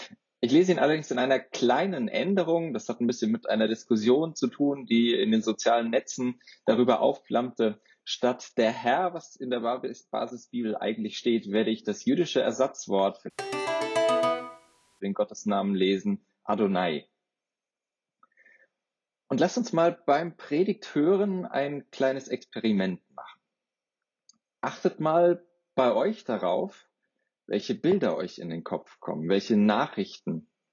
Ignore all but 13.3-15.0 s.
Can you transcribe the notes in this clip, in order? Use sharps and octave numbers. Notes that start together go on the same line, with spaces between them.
G4
D4
E4
A4
E4
B3
B3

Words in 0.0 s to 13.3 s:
Ich lese ihn allerdings in einer kleinen Änderung. Das hat ein bisschen mit einer Diskussion zu tun, die in den sozialen Netzen darüber aufklammte. Statt der Herr, was in der Basisbibel eigentlich steht, werde ich das jüdische Ersatzwort für